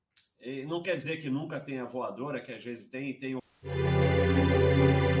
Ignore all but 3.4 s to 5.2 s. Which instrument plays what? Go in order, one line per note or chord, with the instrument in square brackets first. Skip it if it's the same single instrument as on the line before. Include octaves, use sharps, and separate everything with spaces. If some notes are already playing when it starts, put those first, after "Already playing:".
[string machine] F2 C#3 G4 B4 A6 C7